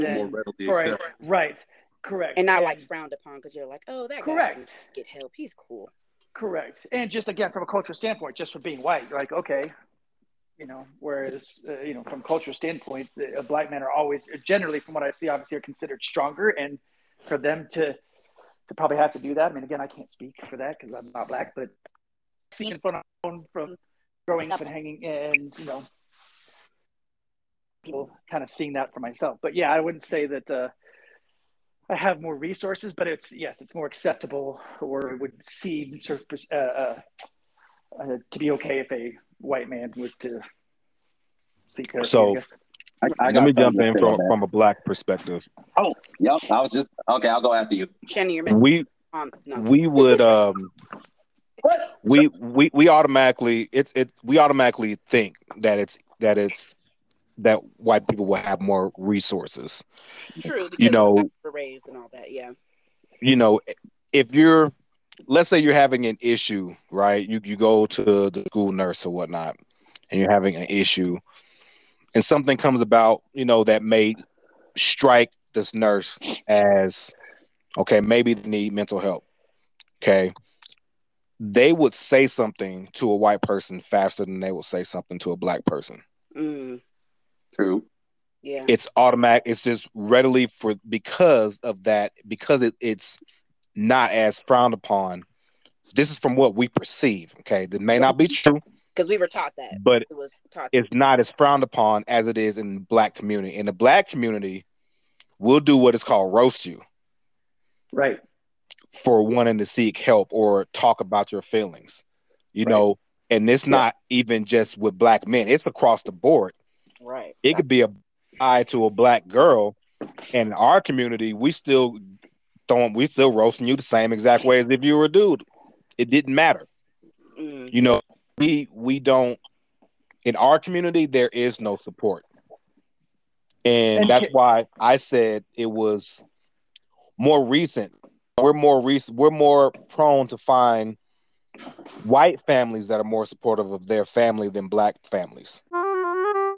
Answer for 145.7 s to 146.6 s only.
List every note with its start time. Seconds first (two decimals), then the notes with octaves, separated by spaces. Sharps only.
145.73 F4
145.83 G4
145.94 F#4
146.04 F4
146.14 F#4
146.24 G#4
146.34 G4